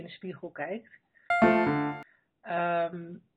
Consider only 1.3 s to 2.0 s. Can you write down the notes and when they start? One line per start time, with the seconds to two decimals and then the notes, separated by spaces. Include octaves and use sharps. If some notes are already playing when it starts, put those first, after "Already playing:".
Already playing: F5
1.42 F3 A3
1.66 D3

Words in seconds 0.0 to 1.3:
in de spiegel kijkt.